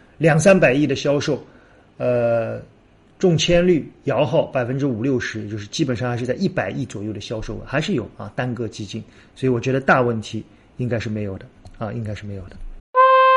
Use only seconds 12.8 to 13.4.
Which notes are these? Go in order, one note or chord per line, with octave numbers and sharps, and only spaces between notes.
C5